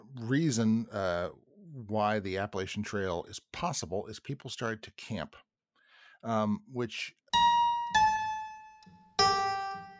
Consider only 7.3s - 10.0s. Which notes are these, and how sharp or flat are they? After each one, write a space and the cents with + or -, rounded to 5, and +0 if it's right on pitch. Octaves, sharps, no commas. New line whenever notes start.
A#5 +30
A5 -25
G4 -5